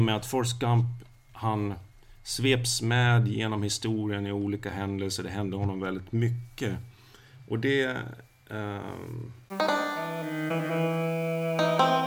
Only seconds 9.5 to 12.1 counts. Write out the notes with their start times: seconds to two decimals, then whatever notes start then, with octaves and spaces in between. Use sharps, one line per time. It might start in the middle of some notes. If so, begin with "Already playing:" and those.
Already playing: G3
9.60 D#4
9.68 D4
9.96 E3
10.23 D#3
10.50 E3
10.60 D#3
10.70 E3
11.59 D#4
11.79 C4